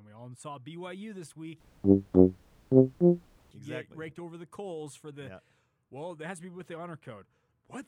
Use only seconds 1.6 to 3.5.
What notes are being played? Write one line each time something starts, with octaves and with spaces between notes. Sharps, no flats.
G2
F#2
C3
F3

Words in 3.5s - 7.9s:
get Exactly. raked over the coals for the, Yeah. well, that has to be with the honor code. What?